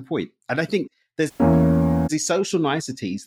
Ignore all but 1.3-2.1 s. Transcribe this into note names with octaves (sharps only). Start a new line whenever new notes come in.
E2 E3 A#3 C#4